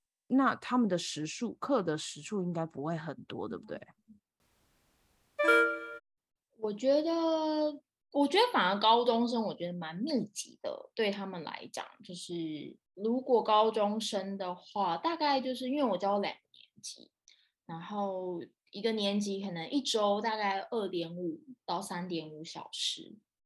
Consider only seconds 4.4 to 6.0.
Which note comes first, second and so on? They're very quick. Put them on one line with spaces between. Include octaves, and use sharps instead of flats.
D5 E4 A#4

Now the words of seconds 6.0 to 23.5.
我觉得，我觉得反而高中生我觉得蛮密集的，对他们来讲，就是如果高中生的话，大概就是因为我教两个年级，然后一个年级可能一周大概二点五到三点五小时。